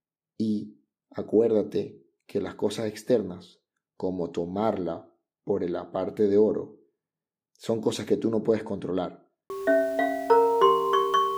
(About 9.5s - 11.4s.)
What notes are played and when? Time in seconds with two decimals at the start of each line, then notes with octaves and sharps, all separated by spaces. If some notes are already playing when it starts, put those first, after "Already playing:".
Already playing: G4
9.67 C#4 E5
9.99 C#4 F5
10.30 A#4 A#5
10.61 G4 C6
10.93 G4 C#6
11.14 C#6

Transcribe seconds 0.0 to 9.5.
y acuérdate que las cosas externas, como tomarla por la parte de oro, son cosas que tú no puedes controlar